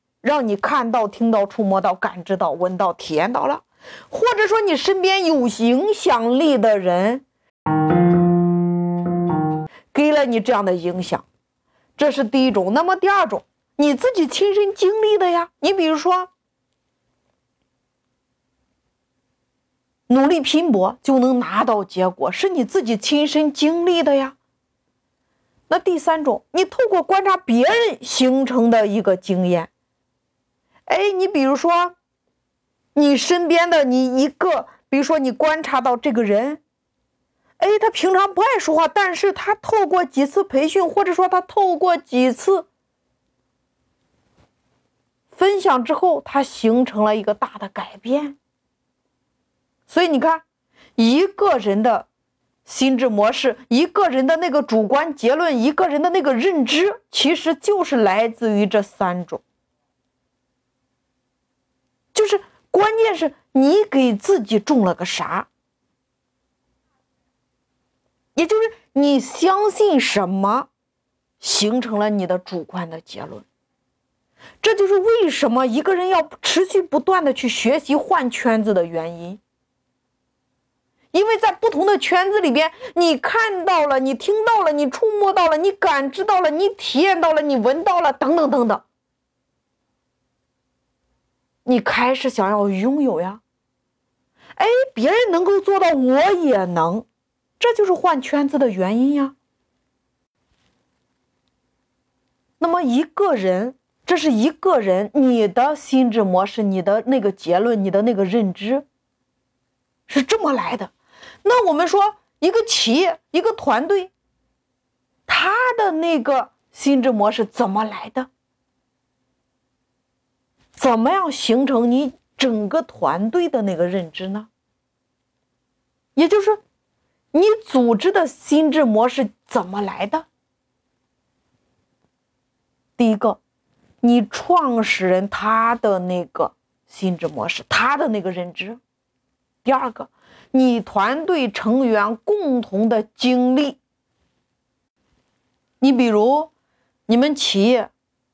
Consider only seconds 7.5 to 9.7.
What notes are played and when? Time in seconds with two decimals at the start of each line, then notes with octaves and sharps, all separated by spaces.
7.66 D#3
7.90 F3
8.13 F3
9.06 F3
9.29 D#3